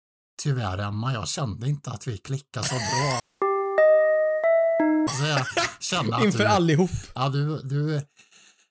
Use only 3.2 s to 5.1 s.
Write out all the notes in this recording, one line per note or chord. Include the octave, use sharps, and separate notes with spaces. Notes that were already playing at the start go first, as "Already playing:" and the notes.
G4
D#5
E5
D#4